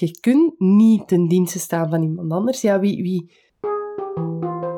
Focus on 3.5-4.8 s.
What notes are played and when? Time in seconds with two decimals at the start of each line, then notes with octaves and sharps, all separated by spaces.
3.64 G#4
3.98 G4
4.17 E3
4.43 F4
4.63 C5